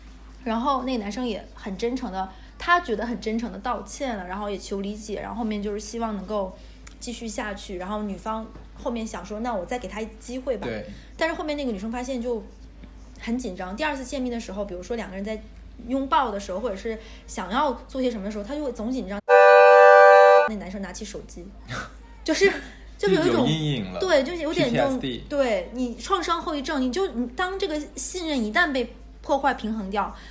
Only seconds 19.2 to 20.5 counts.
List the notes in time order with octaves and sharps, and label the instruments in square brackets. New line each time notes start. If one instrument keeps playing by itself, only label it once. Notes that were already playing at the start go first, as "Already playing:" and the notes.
[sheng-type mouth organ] B4 D5 G5 A5